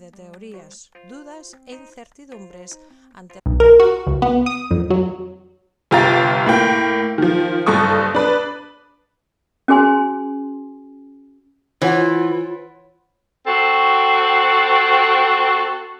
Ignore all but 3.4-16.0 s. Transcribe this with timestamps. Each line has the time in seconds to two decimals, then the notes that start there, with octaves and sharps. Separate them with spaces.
3.46 B1
3.60 A#4
3.80 F#4
4.07 C#2
4.22 B3
4.46 D#6
4.71 F2
4.90 F#3
5.91 G1 C3 F4 G5 A#5 A6
6.46 A2 A#3 G5
7.18 D#3 F3
7.66 F#1 G2 A4 C#6 D#6
8.15 D4 B4
9.68 C#4 F#4 G#4 G#5 C6
11.82 E3 F4 C5 C#5 F#5
13.47 C4 F#4 A4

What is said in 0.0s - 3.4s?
de teorías, dudas e incertidumbres ante